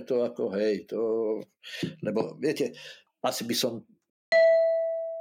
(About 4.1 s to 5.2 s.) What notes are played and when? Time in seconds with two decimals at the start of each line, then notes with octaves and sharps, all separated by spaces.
4.32 E5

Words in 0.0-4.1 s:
počúvam. to ako, hej, to, lebo viete, asi by som